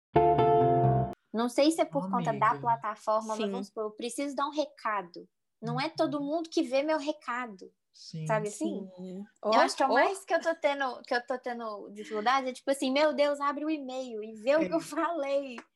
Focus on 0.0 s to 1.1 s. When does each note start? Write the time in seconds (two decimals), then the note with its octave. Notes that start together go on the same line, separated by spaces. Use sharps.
0.16 D2 F4 A4
0.38 C3 F4 A4
0.61 C3
0.84 C2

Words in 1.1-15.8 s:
Não sei se é por conta da Amiga. plataforma, Sim. mas vamos supor, eu preciso dar um recado. Não é todo mundo que vê meu recado, Sim. sabe assim? Sim. Eu acho que é o mais que eu tô tendo, que eu tô tendo dificuldade é tipo assim, meu Deus, abre o e-mail e vê o que eu falei.